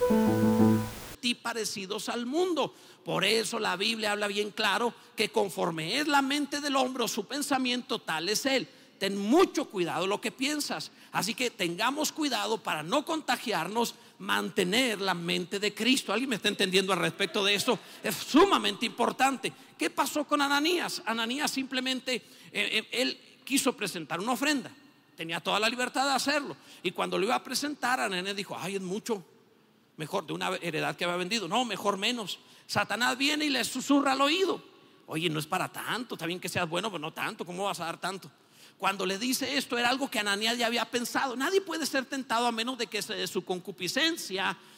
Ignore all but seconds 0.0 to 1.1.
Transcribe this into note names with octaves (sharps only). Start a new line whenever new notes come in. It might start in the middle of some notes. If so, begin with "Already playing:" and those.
Already playing: B4
A3
A2
A3
A2